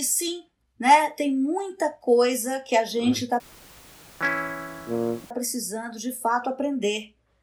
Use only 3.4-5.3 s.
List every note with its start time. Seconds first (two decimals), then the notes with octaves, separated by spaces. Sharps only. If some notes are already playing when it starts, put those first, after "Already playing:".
4.21 E3 C#4 E4
4.88 A#2